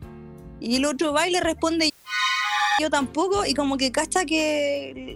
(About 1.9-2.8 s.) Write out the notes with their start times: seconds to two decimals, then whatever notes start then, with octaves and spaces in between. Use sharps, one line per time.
2.03 C6 D#6 F#6 A#6 B6 C#7
2.40 G#5 D6 A6 A#6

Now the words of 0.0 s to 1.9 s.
Y el otro va y le responde,